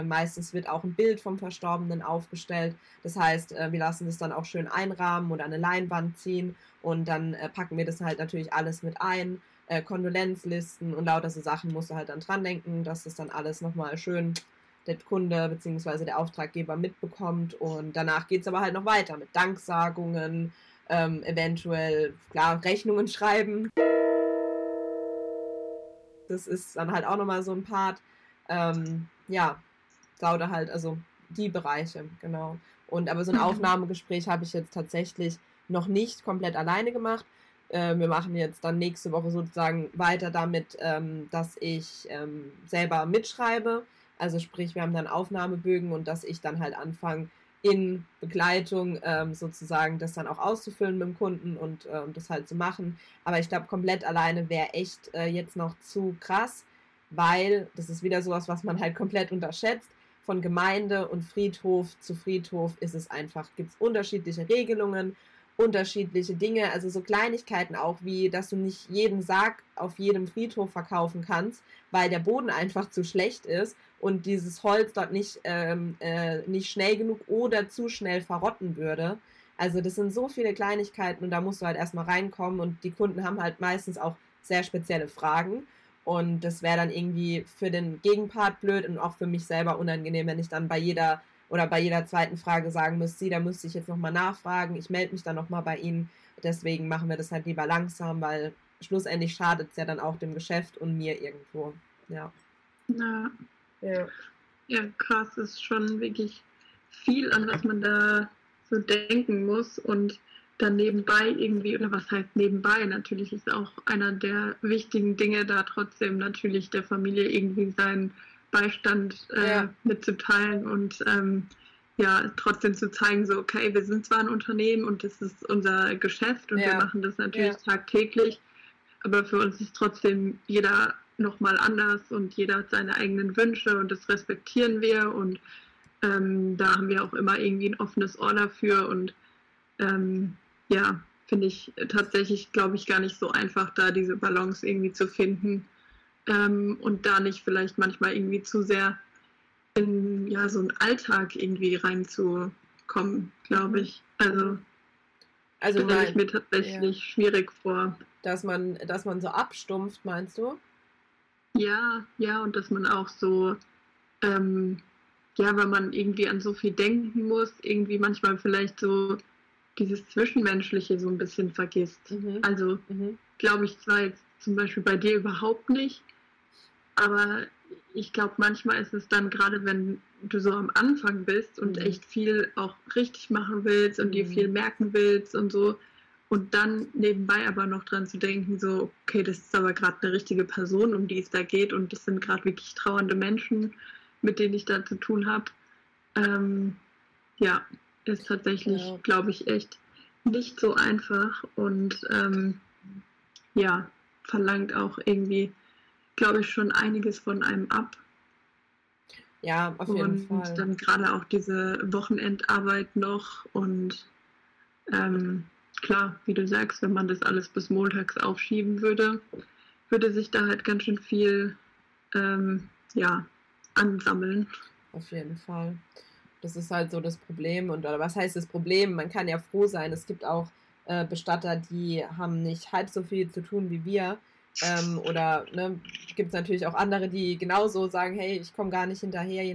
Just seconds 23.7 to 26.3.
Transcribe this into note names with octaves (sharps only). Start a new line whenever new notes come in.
E4 A#4 B4 D#5 E5